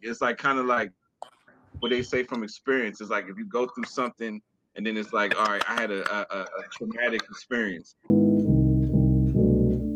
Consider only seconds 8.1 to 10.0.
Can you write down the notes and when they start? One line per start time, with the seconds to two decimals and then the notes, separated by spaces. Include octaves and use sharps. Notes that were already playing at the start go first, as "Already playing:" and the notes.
Already playing: G#2 D#3 G#3 B3 E4
8.45 C2 C3 D#3
8.89 C2 C3 D#3
9.34 C2 B2 F#3 A3 D4
9.79 A3 D4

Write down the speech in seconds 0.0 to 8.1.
it's like kind of like what they say from experience is like if you go through something and then it's like all right i had a, a, a- a traumatic experience